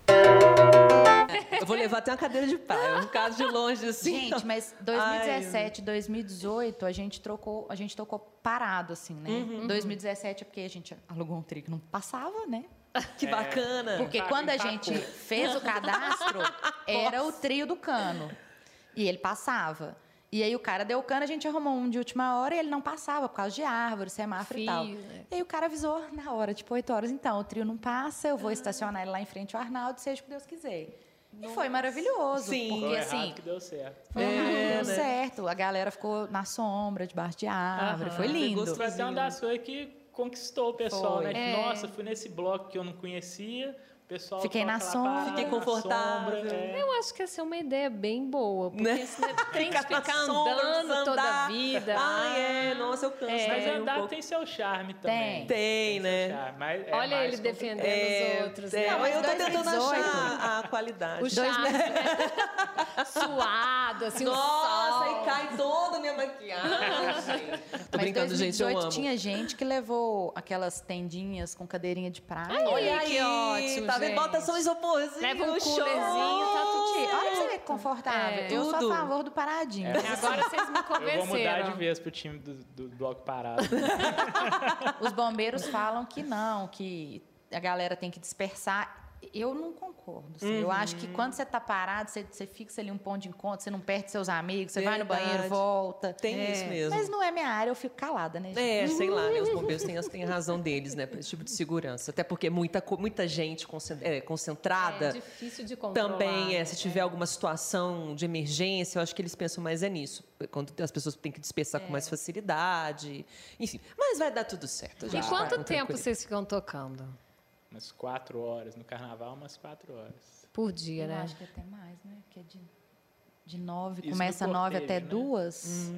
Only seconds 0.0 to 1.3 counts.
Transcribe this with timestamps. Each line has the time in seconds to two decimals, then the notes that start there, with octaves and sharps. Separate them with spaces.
0.08 G3 F4
0.24 B2
0.41 B2
0.57 B2
0.73 B2
0.90 C4
1.05 F3 A4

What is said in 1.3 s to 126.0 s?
É, eu vou levar até uma cadeira de praia. Um caso de longe assim. Gente, mas 2017, 2018, a gente trocou, a gente tocou parado, assim, né? Uhum. 2017 é porque a gente alugou um trio que não passava, né? Que bacana. Porque Empaca- quando a empacou. gente fez o cadastro, era o trio do cano. E ele passava. E aí o cara deu o cano, a gente arrumou um de última hora e ele não passava por causa de árvore, semáforo e Fio, tal. né? E aí o cara avisou na hora, tipo 8 horas, então, o trio não passa, eu vou estacionar ele lá em frente ao Arnaldo, seja o que Deus quiser. E foi maravilhoso, Sim. porque Foi assim, que deu certo. foi É, deu né? certo. A galera ficou na sombra, debaixo de árvore, Aham. foi lindo. Foi até uma das coisas que conquistou o pessoal, Foi. né? É. Nossa, fui nesse bloco que eu não conhecia, pessoal Fiquei na sombra. Fiquei confortável. sombra, é. Eu acho que essa é uma ideia bem boa, porque Né? senão tem que ficar sombra, andando toda a vida. Ai, é. Nossa, eu canso. É. Mas um andar pouco. tem seu charme também. Tem, seu né? charme, mas é Olha ele complicado. defendendo É, os outros. é, né? Não, mas eu tô tentando 2018. achar a qualidade. O charme né? suado, assim, o Nossa, e cai toda a minha maquiagem. Tô Mas brincando, gente, eu 2018 amo. tinha gente que levou aquelas tendinhas com cadeirinha de praia. Ai, Olha que aí, ótimo, tá vendo? gente. Bota só um isoporzinho, Leva um show. coolerzinho, tá tudo certo. olha pra você ver que confortável. É, eu sou tudo. a favor do paradinho. Agora vocês me Eu vou mudar de convenceram. vez pro time do, do bloco parado. Os bombeiros falam que não, que a galera tem que dispersar. Eu não concordo. assim. Eu acho Uhum. que quando você tá parado, você, você fixa ali um ponto de encontro, você não perde seus amigos, você vai no Verdade. banheiro, volta. Tem É. isso mesmo. Mas não é minha área, eu fico calada, né? gente? É, sei lá, né? Os bombeiros têm, têm razão deles, né? Pra esse tipo de segurança. Até porque muita, muita gente é, concentrada. É difícil de controlar. Também, é, né? se tiver alguma situação de emergência, eu acho que eles pensam mais é nisso. Quando as pessoas têm que dispersar com mais facilidade. Enfim, mas vai dar tudo certo. E quanto tempo vocês ficam tocando? Umas quatro horas. No carnaval, umas quatro horas. Por dia, Eu né? acho que até mais, né? Porque é de, de nove, Isso começa no nove até né? duas.